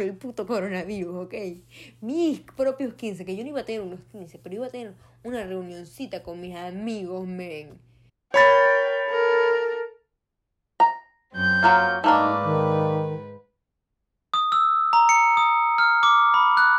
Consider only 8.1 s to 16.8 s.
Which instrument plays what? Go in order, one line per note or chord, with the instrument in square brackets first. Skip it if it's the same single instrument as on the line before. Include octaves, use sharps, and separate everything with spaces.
[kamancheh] A#4 G5 [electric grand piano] C#5 B5 A6
[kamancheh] A4 A#4
[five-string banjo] A#5
[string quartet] F#2 C4 G6
[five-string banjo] F#3 A#3 F4
[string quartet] G#2 B4 [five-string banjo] A3 A#3 D4 [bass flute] D#4
[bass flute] D#3
[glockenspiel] D#6
E6
A#5
C#7
D#6
F6
D6
B5
F#6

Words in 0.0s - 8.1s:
el puto coronavirus, ¿ok? Mis propios 15, que yo no iba a tener unos 15, pero iba a tener una reunioncita con mis amigos, men.